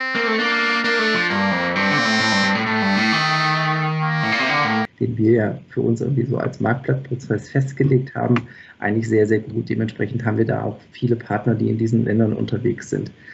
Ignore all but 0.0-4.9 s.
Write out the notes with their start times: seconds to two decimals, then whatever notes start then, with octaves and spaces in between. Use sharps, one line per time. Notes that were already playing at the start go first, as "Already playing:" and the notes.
Already playing: C4
0.15 A#3
0.27 A3
0.38 A#3 D4
0.84 A#3 D4
0.99 A3
1.14 F3
1.29 G2 A#3
1.52 F2
1.75 G2 C4
1.91 D3
1.98 A#2
2.05 A2
2.20 A2
2.32 G2
2.44 G2
2.55 A2
2.66 A2 A3
2.82 G2
2.97 A2
3.12 D#3
4.03 A#3
4.23 A2
4.32 A#2
4.39 C3
4.49 D3
4.64 A2